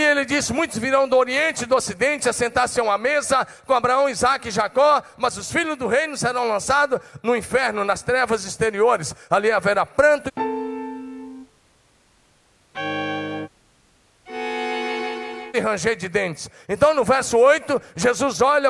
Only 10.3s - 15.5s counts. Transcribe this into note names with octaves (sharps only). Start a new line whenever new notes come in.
C4 A4 A#4 A5
G#2 D#3 C#5 G5
B3 F4 F#4 A4 F#5 G#5